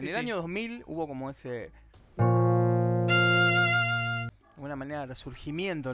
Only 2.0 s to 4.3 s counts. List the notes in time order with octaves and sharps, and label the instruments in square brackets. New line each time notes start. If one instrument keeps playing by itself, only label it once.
[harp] A#2 C#5 [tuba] F3
[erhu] F5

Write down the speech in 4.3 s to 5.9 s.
alguna manera, resurgimiento,